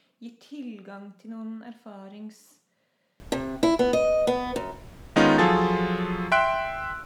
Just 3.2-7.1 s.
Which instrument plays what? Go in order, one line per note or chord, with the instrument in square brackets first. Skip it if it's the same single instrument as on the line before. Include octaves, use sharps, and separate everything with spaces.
[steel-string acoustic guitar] C3
E4
B3
D#5
B3
F#2
[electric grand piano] D#3 G#3 B3 C#4 D#4 F4
F3 F#3 F4 G#4 A4 A6
E5 G5 C6 E6 F#6 D7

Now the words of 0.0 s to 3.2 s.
gir tilgang til noen erfarings